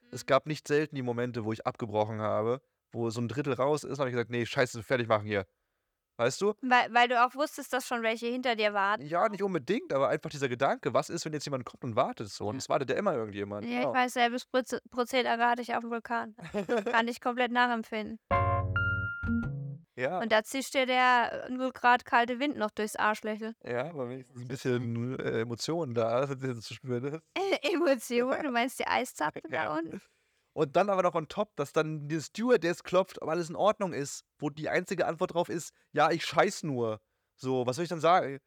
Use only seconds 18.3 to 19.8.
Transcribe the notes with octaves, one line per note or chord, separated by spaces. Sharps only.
A1 F#2 C#5 F5 C6
F6
F2 A#3
C#3 E3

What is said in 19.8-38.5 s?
Ja, Und da zischt dir der 0 Grad kalte Wind noch durchs Arschlöchel. ja, aber wenigstens ein bisschen äh, Emotionen da, dass du zu spüren ist. Emotionen, du meinst die Eiszapfen Ja. da unten? Und dann aber noch on top, dass dann die Stewardess klopft, ob alles in Ordnung ist, wo die einzige Antwort drauf ist, ja, ich scheiß nur. So, was soll ich dann sagen?